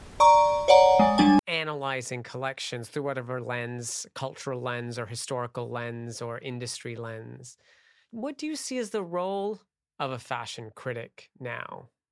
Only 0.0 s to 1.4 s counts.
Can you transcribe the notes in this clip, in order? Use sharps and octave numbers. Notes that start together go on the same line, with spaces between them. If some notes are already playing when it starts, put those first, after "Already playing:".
D5 A#5 C#6
C#5 D5 F#5 A#5
G#3
G3 D4 G#5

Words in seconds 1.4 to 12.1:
analyzing collections through whatever lens, cultural lens or historical lens or industry lens. What do you see as the role of a fashion critic now?